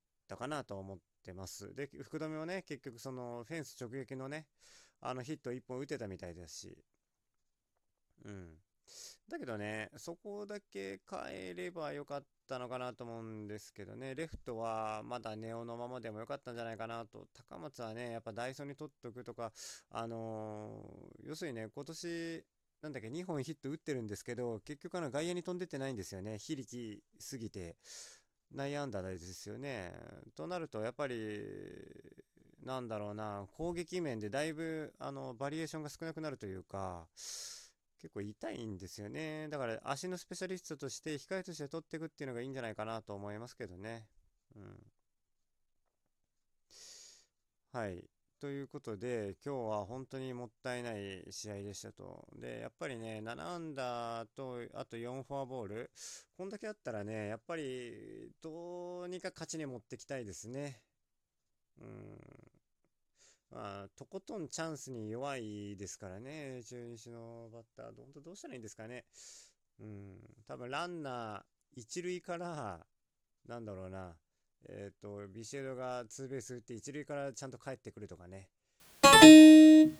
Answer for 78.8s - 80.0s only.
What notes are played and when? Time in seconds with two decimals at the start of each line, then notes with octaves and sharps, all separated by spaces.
79.04 C#4
79.13 A4
79.22 D#4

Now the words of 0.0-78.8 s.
たかなと思ってます。で、福留はね、結局そのフェンス直撃のね、あのヒット1本打てたみたいですし、うん。だけどね、そこだけ変えればよかったのかなと思うんですけどね、レフトはまだネオのままでもよかったんじゃないかなと、高松はね、やっぱダイソーに取っとくとか、あのー、要するにね、今年、なんだっけ、2本ヒット打ってるんですけど、結局あの外野に飛んでってないんですよね。非力すぎて、内野安打ですよね。となると、やっぱり、なんだろうな、攻撃面でだいぶ、あの、バリエーションが少なくなるというか、結構痛いんですよね。だから足のスペシャリストとして控えとして取っていくっていうのがいいんじゃないかなと思いますけどね。うん。はい。ということで、今日は本当にもったいない試合でしたと。で、やっぱりね、7アンダーと、あと4フォアボール。こんだけあったらね、やっぱり、どうにか勝ちに持ってきたいですね。うん。まあ、とことんチャンスに弱いですからね、中日のバッター、本当どうしたらいいんですかね。うん、多分ランナー、一塁から、なんだろうな、えっ、ー、と、ビシエドがツーベース打って一塁からちゃんと帰ってくるとかね、